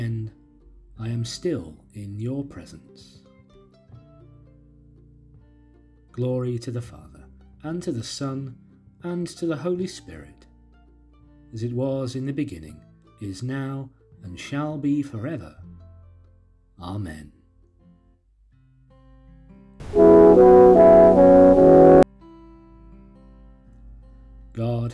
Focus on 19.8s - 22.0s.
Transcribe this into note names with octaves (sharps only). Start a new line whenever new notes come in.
F#2 F#3 B3 E4 G#4
F#4 B4
E4 G#4
C#4 F#4
E2 E3 G#3 B3 C#4 F#4